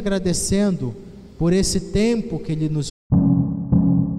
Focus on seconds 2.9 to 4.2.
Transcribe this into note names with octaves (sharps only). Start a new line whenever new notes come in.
C3 F3 G#3 C#4
C3 F3 G#3 C#4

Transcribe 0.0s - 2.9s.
agradecendo por esse tempo que Ele nos